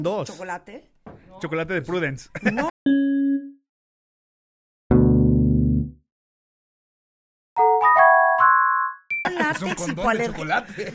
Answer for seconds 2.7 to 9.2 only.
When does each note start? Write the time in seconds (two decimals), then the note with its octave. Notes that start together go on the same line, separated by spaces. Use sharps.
2.86 C#4
4.91 D2 B2
7.56 A4 F#5 A#5
7.81 G#5 B5 D#6 A#6
7.96 E5 F#5 G5 B5 C#6 G#6
8.38 C6 C#6 E6 F#6 G#6
9.10 D7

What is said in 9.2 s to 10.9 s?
es un látex condón de hipoalergénico. chocolate.